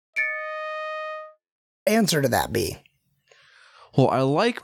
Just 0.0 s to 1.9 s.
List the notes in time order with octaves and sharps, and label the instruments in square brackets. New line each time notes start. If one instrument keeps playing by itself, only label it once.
[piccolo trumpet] D#5 [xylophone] A6 C#7 D7